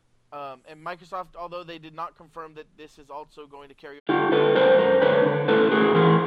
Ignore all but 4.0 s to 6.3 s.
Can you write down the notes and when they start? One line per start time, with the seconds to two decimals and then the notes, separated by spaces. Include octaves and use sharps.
4.09 D3 F4 G4
4.32 D3 A4 B4
4.55 F#2 A#4 C5
4.79 F#2 A#4 C5
5.02 D3 B4 C#5
5.25 D3
5.48 A2 A4 B4
5.72 A2 G#4 A#4
5.95 E3 G#4 A#4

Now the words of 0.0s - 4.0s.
Um, and Microsoft, although they did not confirm that this is also going to carry